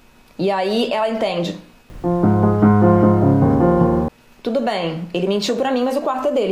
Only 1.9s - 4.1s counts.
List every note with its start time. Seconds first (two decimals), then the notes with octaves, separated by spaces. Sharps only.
2.04 F3
2.23 G#2
2.43 G#3
2.62 G#2
2.82 F3
3.03 G#2
3.22 C#3
3.42 D#2
3.60 F3
3.80 D#2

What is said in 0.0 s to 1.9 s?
E aí ela entende: